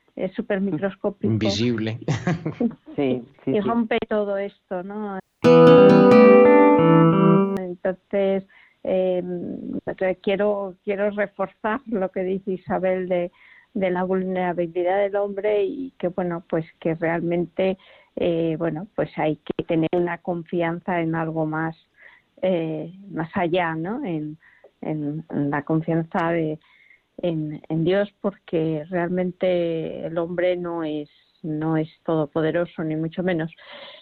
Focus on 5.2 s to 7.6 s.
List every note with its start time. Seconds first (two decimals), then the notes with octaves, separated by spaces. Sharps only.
5.44 E3 B3
5.67 C#4
5.78 G3
5.89 B3
6.11 A3 G4
6.45 D4
6.79 E3
7.13 G3